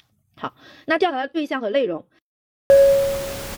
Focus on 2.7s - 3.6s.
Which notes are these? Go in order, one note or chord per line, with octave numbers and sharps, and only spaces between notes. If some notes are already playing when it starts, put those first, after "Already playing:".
Already playing: C#5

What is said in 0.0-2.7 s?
好，那调查的对象和内容。